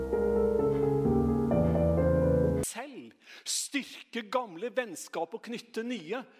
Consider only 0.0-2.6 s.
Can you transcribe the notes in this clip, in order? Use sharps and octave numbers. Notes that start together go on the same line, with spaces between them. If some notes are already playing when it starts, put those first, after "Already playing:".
Already playing: C2 A#4
G#3 A#4
A4
C#3 A4
G#4
D#2 G4
G#4
E2 D5
D5
C#3 C5
B4
G#3